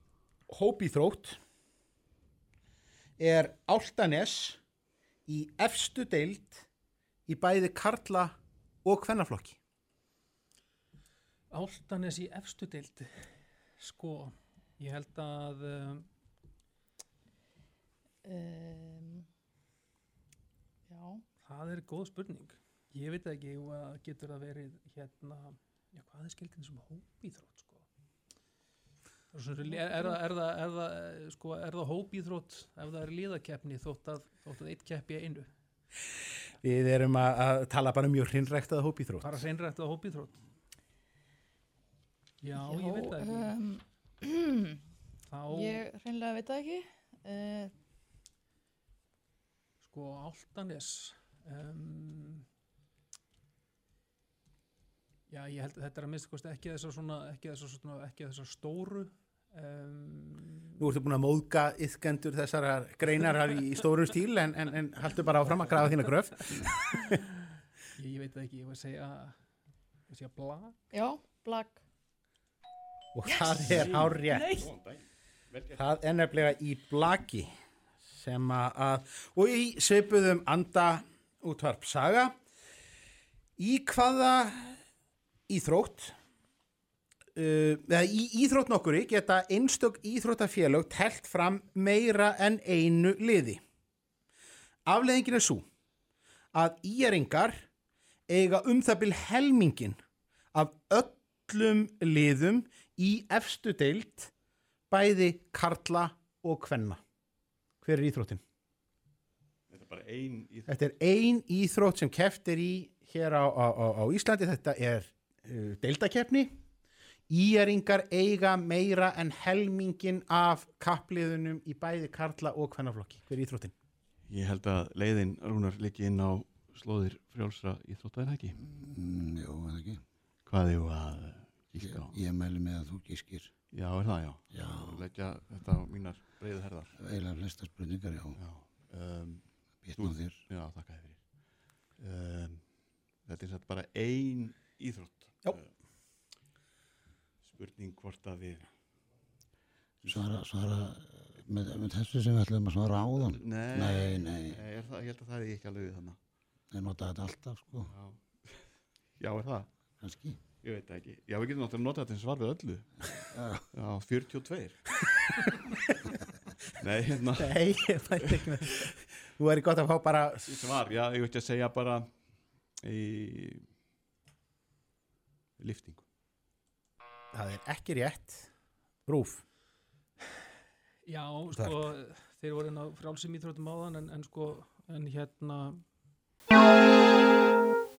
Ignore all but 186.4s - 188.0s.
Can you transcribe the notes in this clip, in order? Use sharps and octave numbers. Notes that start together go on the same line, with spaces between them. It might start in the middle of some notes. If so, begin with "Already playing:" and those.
A3 C4 G#4 A#4 A5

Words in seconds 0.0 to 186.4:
hópíþrótt er Áltanes í efstu deild í bæði karla og kvennaflokki? Áltanes í efstu deildi sko, ég held að um, já, það er góð spurning. Ég veit ekki hvað getur það verið hérna, já hvað er skildin sem hópíþrótt sko? Er, er, er, það, það, það, sko, er það hópíþrótt ef það er liðakeppni þótt að, þótt að eitt keppi einu? Við erum að, að tala bara um mjög hrinnræktað hópíþrótt. bara hreinrætt að hópíþrótt? Já, ég veit það ekki. Um, þá Ég hreinlega veit það ekki. Uh, sko Áltanes um, já ég held að þetta er að minnst kosti ekki þessar svona ekki þessar, svona, ekki þessar stóru um, Nú ertu búin að móðga yðkendur þessar greinar í stórum stíl en, en, en haldu bara áfram að grafa þína gröf. ég, ég veit ekki, ég var að segja ég segja blag já, blag. og það er hár rétt. Það er nefnilega í blaki sem að, og í sveipuðum anda útvarp saga, í hvaða íþrótt, uh, eða í íþrótt nokkuri geta einstök íþróttafélög telt fram meira en einu liði. Afleðingin er svo að íringar eiga um það bil helmingin af öllum liðum í efstu deild bæði karla og kvenna. Hver er íþróttin? Þetta er bara ein íþrótt. Þetta er ein íþrótt sem keft er í hér á, á, á, á Íslandi. Þetta er uh, deildakeppni. Íjaringar eiga meira en helmingin af kappliðunum í bæði karla og kvennaflokki. Hver er íþróttin? Ég held að leiðin Rúnar liggi inn á slóðir frjálsra íþrótta er ekki? Mm, jú, er ekki. Hvað er að gíska á? Ég, ég mæli með að þú gískir. Já, er það, já. Já. Leggja þetta á mínar breiðu herðar. Eiginlega flesta spurningar, já. Já. Um, Bitna á þér. Já, þakka þér. Um, þetta er satt bara ein íþrótt. Já. spurning hvort að við Svara, svara með, með þessu sem við ætlum að svara áðan. Nei, Nei, nei. Nei, er það, ég held að það er ekki alveg þannig. Þeir nota þetta alltaf, sko. Já. Já, er það? Kannski. Ég veit ekki. Já, við getum náttúrulega notað þetta sem svar við öllu. Já. Já, 42. Nei, hérna. Nei, ég veit ekki með Þú væri gott að fá bara Svar, já, ég veit að segja bara í liftingu. Það er ekki rétt. Rúf. Já, Sterk. sko, þeir voru á frálsum íþróttum áðan en, en sko, en hérna